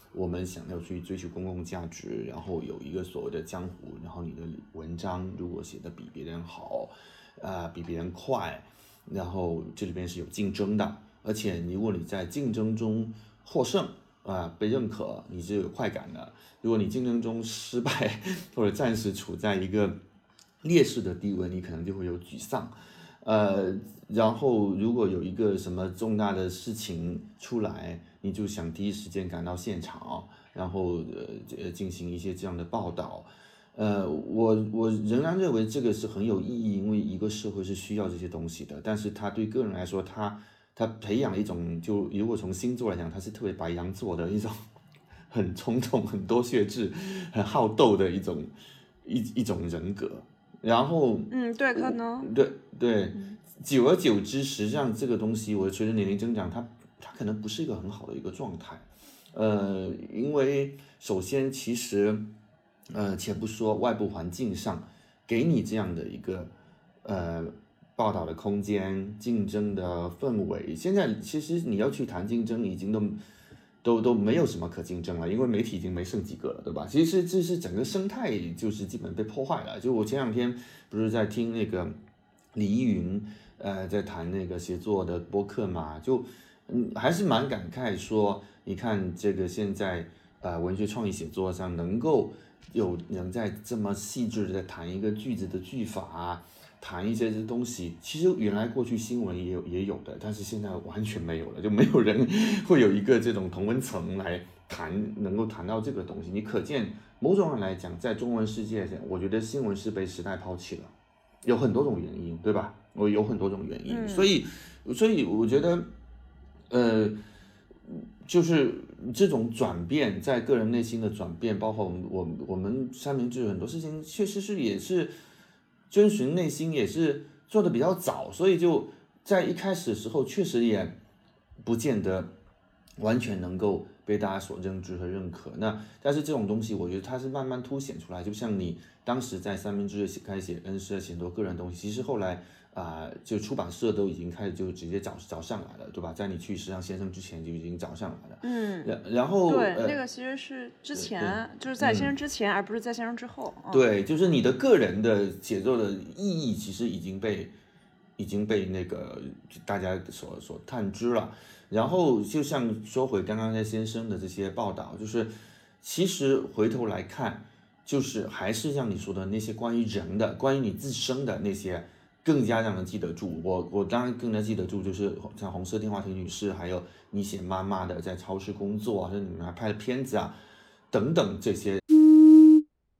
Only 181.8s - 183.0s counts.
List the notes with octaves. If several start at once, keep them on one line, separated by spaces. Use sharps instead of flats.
D#4